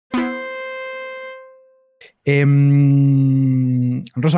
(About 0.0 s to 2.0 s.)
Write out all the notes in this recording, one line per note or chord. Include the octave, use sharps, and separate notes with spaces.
B3 E4 C5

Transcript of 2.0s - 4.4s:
Em, Rosa,